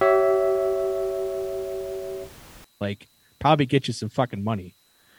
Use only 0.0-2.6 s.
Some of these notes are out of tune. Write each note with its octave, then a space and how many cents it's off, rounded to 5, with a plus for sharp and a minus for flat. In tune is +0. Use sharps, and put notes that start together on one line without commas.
G4 -40 C#5 +0 E5 +0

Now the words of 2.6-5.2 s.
Like, probably get you some fucking money."